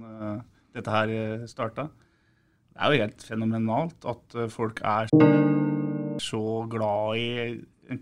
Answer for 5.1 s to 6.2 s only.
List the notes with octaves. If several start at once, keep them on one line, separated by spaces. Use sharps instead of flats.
D#3
D3 G3 A#3 D#4 A#4 D5